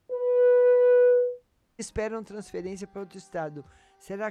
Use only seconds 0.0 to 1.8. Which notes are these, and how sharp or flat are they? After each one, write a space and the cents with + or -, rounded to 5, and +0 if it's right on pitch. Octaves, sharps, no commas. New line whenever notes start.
B4 -5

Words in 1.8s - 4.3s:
esperam transferência para outro estado. Será